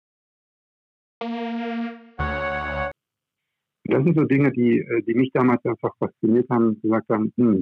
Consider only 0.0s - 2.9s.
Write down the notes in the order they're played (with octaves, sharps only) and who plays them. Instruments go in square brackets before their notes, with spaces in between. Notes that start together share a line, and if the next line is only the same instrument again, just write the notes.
[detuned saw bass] A#3
[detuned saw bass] D2 [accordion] C#5 F#5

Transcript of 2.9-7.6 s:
Das sind so Dinge, die, äh, die mich damals einfach fasziniert haben gesagt haben, hm,